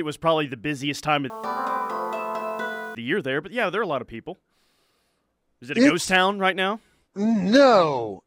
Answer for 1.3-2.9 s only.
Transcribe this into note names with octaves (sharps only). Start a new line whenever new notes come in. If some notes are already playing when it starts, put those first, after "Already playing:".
Already playing: A3
G3 B3 D5
C4
G3 B3 D6
F3 A3 B5
E5
E5
B4